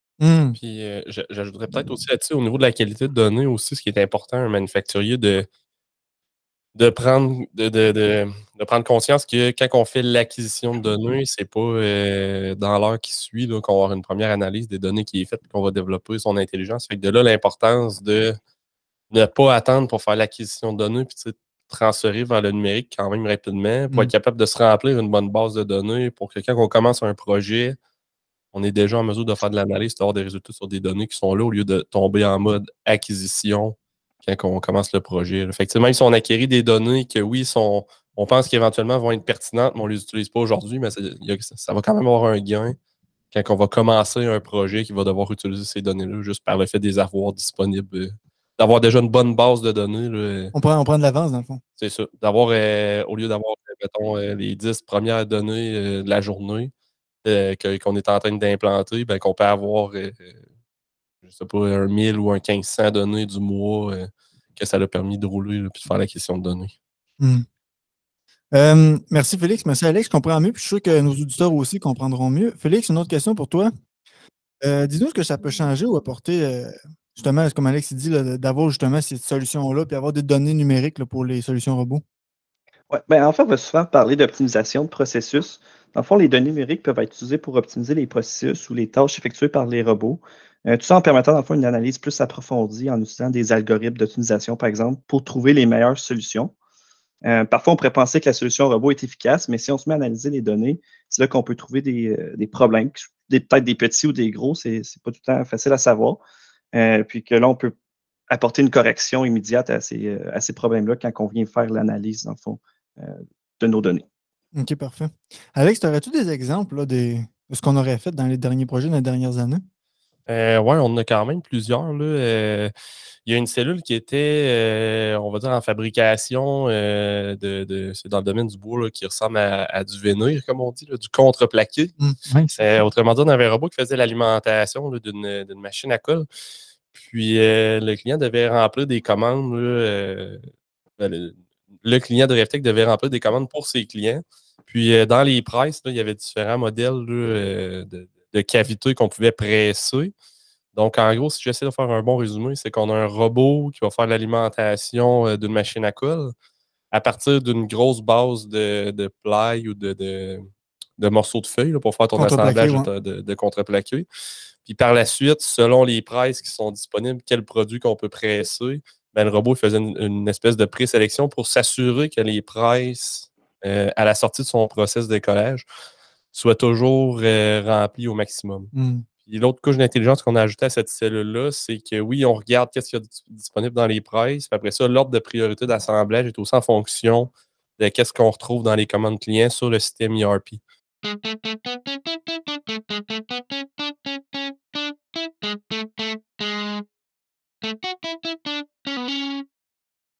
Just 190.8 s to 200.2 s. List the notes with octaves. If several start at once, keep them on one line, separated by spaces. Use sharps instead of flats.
G#3
A3
A3
B3
C#4
E4
E4
D4
A3
G#3
A3
B3
C#4
D4
C#4
C#4
D4
E4
G#3
A3
A3
G#3
A3
F#4
E4
E4
D4
C#4
B3
C#4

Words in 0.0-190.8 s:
Hmm. Puis, euh, j'ajouterais peut-être aussi là-dessus, au niveau de la qualité de données aussi, ce qui est important, un manufacturier de, de prendre, de, de, de, prendre conscience que quand on fait l'acquisition de données, c'est pas dans l'heure qui suit qu'on va avoir une première analyse des données qui est faite et qu'on va développer son intelligence. Fait que de là, l'importance de ne pas attendre pour faire l'acquisition de données puis transférer vers le numérique quand même rapidement pour être mmh. capable de se remplir une bonne base de données pour que quand on commence un projet, on est déjà en mesure de faire de l'analyse, d'avoir des résultats sur des données qui sont là au lieu de tomber en mode acquisition quand on commence le projet. Effectivement, ils sont acquéris des données que oui, sont, on pense qu'éventuellement vont être pertinentes, mais on ne les utilise pas aujourd'hui, mais ça, va quand même avoir un gain quand on va commencer un projet qui va devoir utiliser ces données-là juste par le fait des avoirs disponibles, euh, d'avoir déjà une bonne base de données. On, prend, on prend de l'avance, dans le fond. C'est ça. D'avoir, euh, au lieu d'avoir, mettons, euh, les 10 premières données de la journée qu'on est en train d'implanter, ben, qu'on peut avoir je sais pas, un 1000 ou un 1500 données du mois euh, que ça l'a permis de rouler et de faire la question de données. Hmm. Euh, merci Félix, merci Alex, je comprends mieux, puis je suis sûr que nos auditeurs aussi comprendront mieux. Félix, une autre question pour toi. Euh, dis-nous ce que ça peut changer ou apporter, justement, comme Alex dit, d'avoir justement cette solution-là, puis avoir des données numériques pour les solutions robots. Oui, ben, en fait, on va souvent parler d'optimisation de processus. Dans le fond, les données numériques peuvent être utilisées pour optimiser les processus ou les tâches effectuées par les robots. Euh, tout ça en permettant dans une analyse plus approfondie en utilisant des algorithmes d'optimisation, par exemple, pour trouver les meilleures solutions. Euh, parfois, on pourrait penser que la solution robot est efficace, mais si on se met à analyser les données, c'est là qu'on peut trouver des, euh, problèmes, peut-être des petits ou des gros, c'est pas tout le temps facile à savoir. puis que là, on peut apporter une correction immédiate à ces, à ces problèmes-là quand on vient faire l'analyse, dans fond, de nos données. OK, parfait. Alex, aurais-tu des exemples de ce qu'on aurait fait dans les derniers projets, dans les dernières années? Euh, oui, on a quand même plusieurs. Là. Euh, il y a une cellule qui était, euh, on va dire, en fabrication de, de c'est dans le domaine du bois qui ressemble à, du vénir, comme on dit, du contreplaqué. Mmh, autrement dit, on avait un robot qui faisait l'alimentation d'une machine à colle. Puis le client devait remplir des commandes. Ben, le, client de RefTech devait remplir des commandes pour ses clients. Puis dans les prices, il y avait différents modèles de, de cavités qu'on pouvait presser. Donc, en gros, si j'essaie de faire un bon résumé, c'est qu'on a un robot qui va faire l'alimentation euh, d'une machine à colle à partir d'une grosse base de, de ply ou de, de, morceaux de feuilles pour faire ton assemblage de, de, contreplaqué. Puis par la suite, selon les prices qui sont disponibles, quel produit qu'on peut presser, ben, le robot faisait une, espèce de présélection pour s'assurer que les prices euh, à la sortie de son process de collage soit toujours euh, rempli au maximum. Hmm. l'autre couche d'intelligence qu'on a ajouté à cette cellule-là, c'est que oui, on regarde qu'est-ce qu'il y a disponible dans les prices. Puis après ça, l'ordre de priorité d'assemblage est aussi en fonction de qu'est-ce qu'on retrouve dans les commandes clients sur le système ERP.